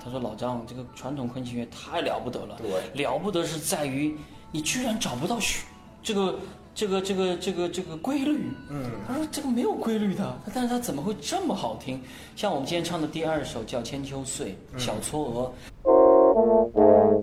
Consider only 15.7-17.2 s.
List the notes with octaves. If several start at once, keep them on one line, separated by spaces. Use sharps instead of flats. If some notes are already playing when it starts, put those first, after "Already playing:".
C#4 E4 F#4 A#4 C5
A#2 A3
G#2 A3